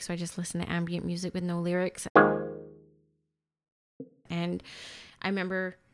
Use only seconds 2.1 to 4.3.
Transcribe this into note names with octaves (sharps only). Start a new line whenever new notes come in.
D#2 D#3 F3 G#3